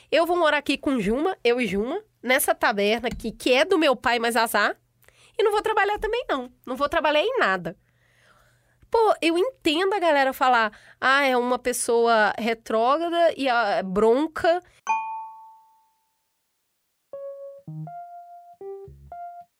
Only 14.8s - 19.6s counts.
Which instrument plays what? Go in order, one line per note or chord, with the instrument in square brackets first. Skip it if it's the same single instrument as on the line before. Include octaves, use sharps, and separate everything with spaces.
[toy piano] A5 C#6
[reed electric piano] C#5
D#3
F5
G4
C#2
F5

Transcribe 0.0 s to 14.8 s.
Eu vou morar aqui com Juma, eu e Juma, nessa taberna aqui, que é do meu pai, mas azar. E não vou trabalhar também, não. Não vou trabalhar em nada. Pô, eu entendo a galera falar, ah, é uma pessoa retrógrada e a bronca